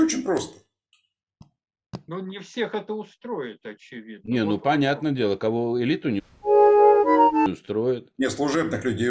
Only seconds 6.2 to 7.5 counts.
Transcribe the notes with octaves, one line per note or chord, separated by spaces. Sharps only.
F4 G#4 A#4 C#5 G#5
F4 A#4 C#5
D#4 F#4 A#4 C#5 B5
A#5
D#4 A4 A5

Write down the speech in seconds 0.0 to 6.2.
очень просто. Ну, не всех это устроит, очевидно. Не, ну, вот понятное дело, кого элиту не